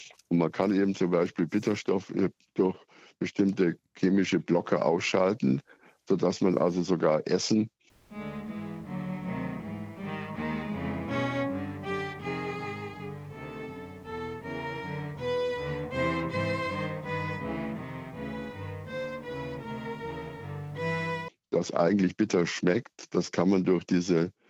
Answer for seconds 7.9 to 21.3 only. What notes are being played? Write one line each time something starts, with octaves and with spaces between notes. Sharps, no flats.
D2 D3 G#3
G#2 E3 G#3
D#2 D3 F#3
D2 C3 D#3
G#2 E3
G#2 D#3 G3
D#2 D#3 G#3
F2 C#3 E3
E2 B2 C#4
G2 D3
F#2 D3 G4
F2 C3 D#3 G#4
G#2 D#3
G2 D3
D2 C3 D#3 A4
F#2 D3
E2 B2 A4
E2 C#3 E3 A#4
F#2 D3
E2 B2 B4
D#2 D3
E2 C3 E3 C5
G#2 E3 C5
G2 D#3
G2 D#3 B4
D2 C#3 E3
F2 C3 D#3
D2 C#3 E3 B4
G2 D#3
D#2 D3 C5
D#2 C#3 E3 B4
D2 C3 D#3 A#4
D#2 C#3 E3
G2 D3
G2 E3 B4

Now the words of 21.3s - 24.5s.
das eigentlich bitter schmeckt, das kann man durch diese